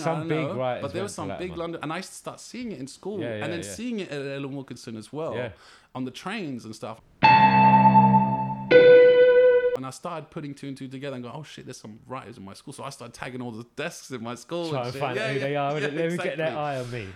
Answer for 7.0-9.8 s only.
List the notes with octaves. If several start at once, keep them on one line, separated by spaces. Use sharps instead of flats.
C2 A5
B4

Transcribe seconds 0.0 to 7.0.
some I don't big know. writers But there was some big London, and I start seeing it in school, Yeah, yeah, and then yeah. seeing it at Ellen Wilkinson as well Yeah. On the trains and stuff.